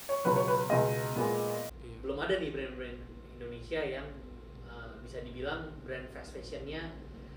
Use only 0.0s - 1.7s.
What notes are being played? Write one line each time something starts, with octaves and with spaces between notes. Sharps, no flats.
C#5
C#2 B2 F#3 B4
C#5
B4
C#2 B2 G#3 D#5
A#2 G#3 B3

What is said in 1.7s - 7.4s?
iya Belum ada nih brand-brand Indonesia yang uh, bisa dibilang brand fast fashionnya